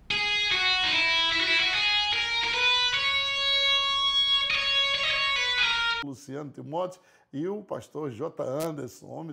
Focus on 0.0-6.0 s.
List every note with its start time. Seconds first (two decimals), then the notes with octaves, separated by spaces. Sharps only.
0.11 G#4
0.51 F#4
0.84 D#4
0.91 E4
1.32 E4
1.40 F#4
1.47 E4
1.60 F#4
1.73 G#4
2.13 A#4
2.44 A#4
2.54 B4
2.94 C#5
4.51 D#5
4.55 C#5
4.95 C#5
5.04 D#5
5.11 C#5
5.36 B4
5.58 G#4
5.63 A#4